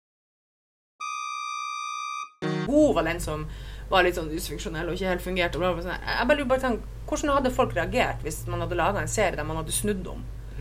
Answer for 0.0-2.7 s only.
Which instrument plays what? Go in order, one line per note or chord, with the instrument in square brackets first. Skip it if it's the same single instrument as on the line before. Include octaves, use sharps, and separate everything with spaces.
[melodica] D6 D#6
[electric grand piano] D#3 F#3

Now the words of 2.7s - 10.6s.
Hun var den som var litt sånn dysfunksjonell og ikke helt fungerte. Bla, bla, bla. sånn. Jeg bare lurer bare tenker, Hvordan hadde folk reagert hvis man hadde laga en serie der man hadde snudd om